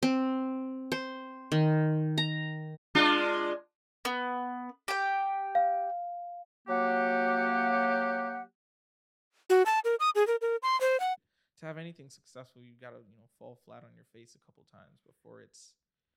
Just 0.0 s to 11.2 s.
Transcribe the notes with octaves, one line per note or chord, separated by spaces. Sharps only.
C4
C5
D#3
A#5
G#3 D4 F4
B3
G4 G5
F5
F#3 A#3 G4 F#5
F#4
A5
A#4
D#6
G#4
A#4
A#4
C6
C5
F#5